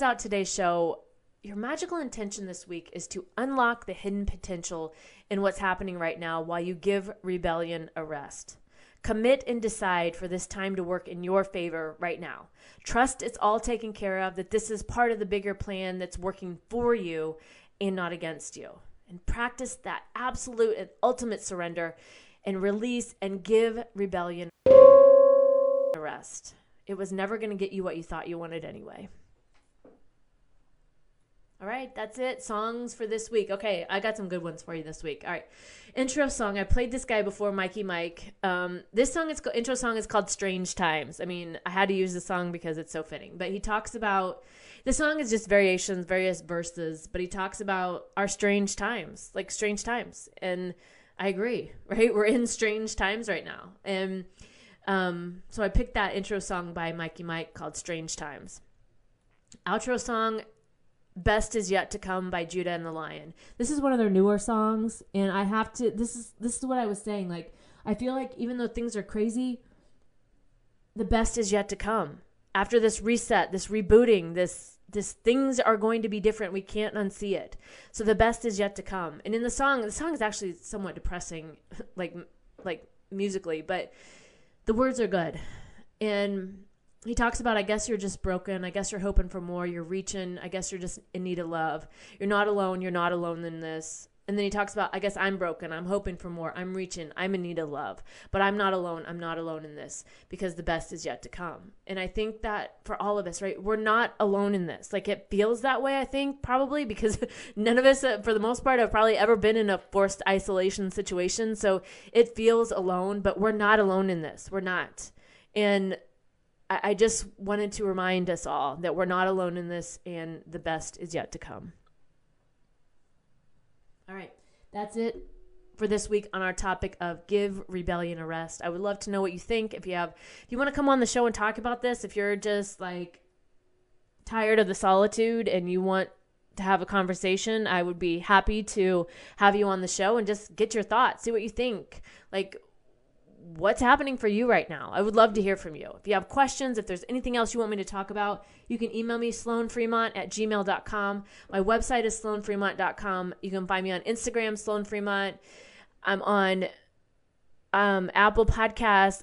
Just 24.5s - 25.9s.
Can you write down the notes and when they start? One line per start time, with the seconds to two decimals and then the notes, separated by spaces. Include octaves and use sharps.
24.66 C5 C#5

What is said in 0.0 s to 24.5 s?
out today's show, your magical intention this week is to unlock the hidden potential in what's happening right now while you give rebellion a rest. Commit and decide for this time to work in your favor right now. Trust it's all taken care of, that this is part of the bigger plan that's working for you and not against you. And practice that absolute and ultimate surrender and release and give rebellion